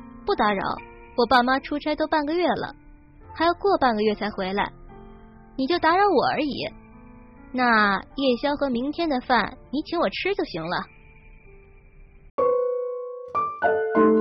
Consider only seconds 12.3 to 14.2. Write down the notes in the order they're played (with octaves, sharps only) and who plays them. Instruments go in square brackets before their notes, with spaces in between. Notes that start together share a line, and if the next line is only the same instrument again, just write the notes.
[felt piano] B4 C5 C#6
D6
A4 D#5 F5 A5 F#6
G3 A3 D#4 A4 E5 C6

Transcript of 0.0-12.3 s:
不打扰，我爸妈出差都半个月了，还要过半个月才回来，你就打扰我而已。那夜宵和明天的饭，你请我吃就行了。